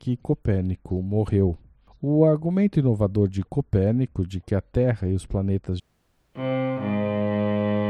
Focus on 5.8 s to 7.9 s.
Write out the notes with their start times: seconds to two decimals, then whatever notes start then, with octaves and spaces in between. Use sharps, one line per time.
6.36 C3
6.80 G#2